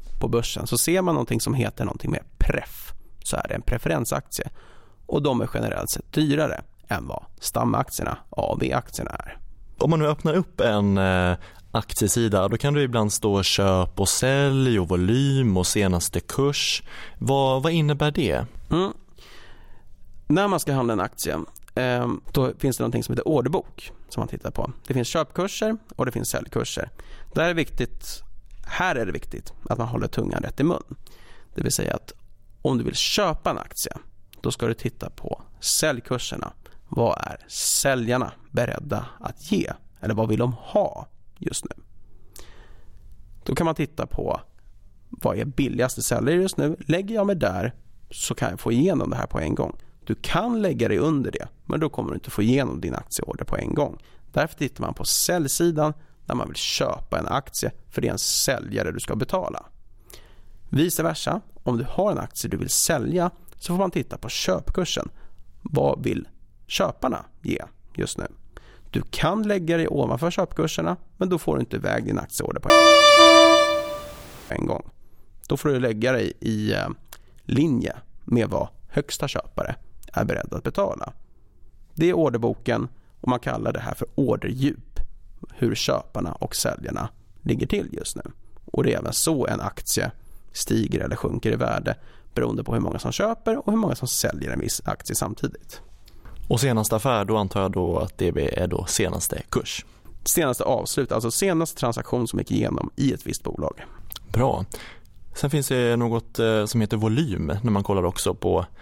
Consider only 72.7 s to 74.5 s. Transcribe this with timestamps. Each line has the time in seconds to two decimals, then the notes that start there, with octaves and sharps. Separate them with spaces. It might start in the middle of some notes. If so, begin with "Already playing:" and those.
Already playing: E4 D5
73.18 E4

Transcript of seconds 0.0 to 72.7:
på börsen. Så ser man någonting som heter någonting med preff så är det en preferensaktie och de är generellt sett dyrare än vad stamaktierna, AB-aktierna är. Om man nu öppnar upp en eh, aktiesida då kan det ibland stå köp och sälj och volym och senaste kurs. Vad, vad innebär det? Mm. När man ska handla en aktie eh, då finns det någonting som heter orderbok som man tittar på. Det finns köpkurser och det finns säljkurser. Där är viktigt, här är det viktigt att man håller tungan rätt i mun. Det vill säga att om du vill köpa en aktie då ska du titta på säljkurserna vad är säljarna beredda att ge? Eller vad vill de ha just nu? Då kan man titta på vad är billigaste säljare just nu? Lägger jag mig där så kan jag få igenom det här på en gång. Du kan lägga dig under det, men då kommer du inte få igenom din aktieorder på en gång. Därför tittar man på säljsidan när man vill köpa en aktie för det är en säljare du ska betala. Vice versa, om du har en aktie du vill sälja så får man titta på köpkursen. Vad vill köparna ge just nu. Du kan lägga dig ovanför köpkurserna men då får du inte iväg din aktieorder på